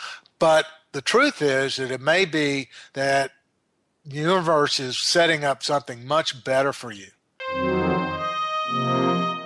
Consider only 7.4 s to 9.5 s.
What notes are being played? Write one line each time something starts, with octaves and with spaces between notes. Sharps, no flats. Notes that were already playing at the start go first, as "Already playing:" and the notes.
Already playing: C5
F2 D#3 F#3 C4
D#5
C3 F3 A#3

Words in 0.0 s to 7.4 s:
But the truth is that it may be that the universe is setting up something much better for you.